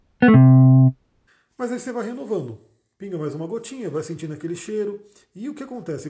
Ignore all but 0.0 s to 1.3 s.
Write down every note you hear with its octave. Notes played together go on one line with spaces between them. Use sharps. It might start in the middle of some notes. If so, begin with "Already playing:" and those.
B3
A3
C3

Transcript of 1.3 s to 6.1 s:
Mas aí você vai renovando, pinga mais uma gotinha, vai sentindo aquele cheiro. E o que acontece?